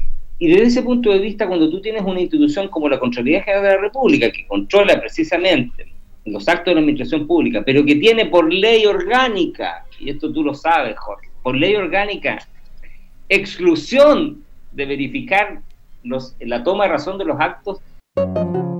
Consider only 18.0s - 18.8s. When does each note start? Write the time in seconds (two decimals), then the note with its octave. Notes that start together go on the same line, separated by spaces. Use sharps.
18.17 F#2 C#5
18.36 F3 D#5
18.54 C#3 F#4